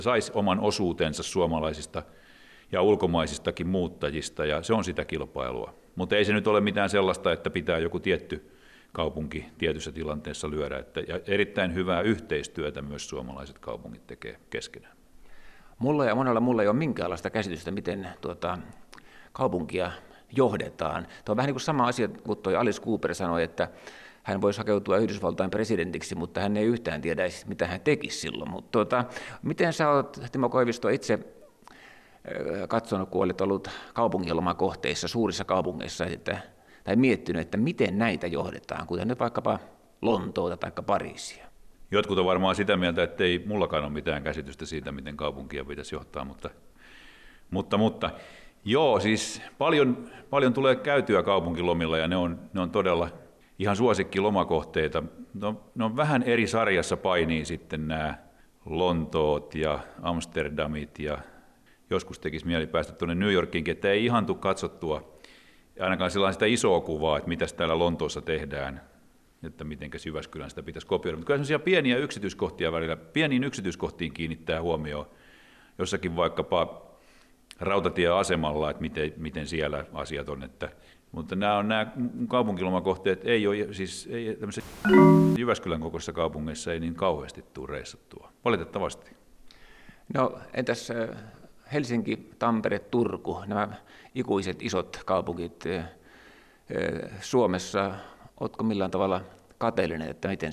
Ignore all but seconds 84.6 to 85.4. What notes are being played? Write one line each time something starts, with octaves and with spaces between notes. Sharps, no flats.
E3 G#3 C#4 F#4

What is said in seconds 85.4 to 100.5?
Jyväskylän kokoisessa kaupungissa ei niin kauheasti tule reissattua, valitettavasti. No entäs Helsinki, Tampere, Turku, nämä ikuiset isot kaupungit Suomessa, oletko millään tavalla kateellinen, että miten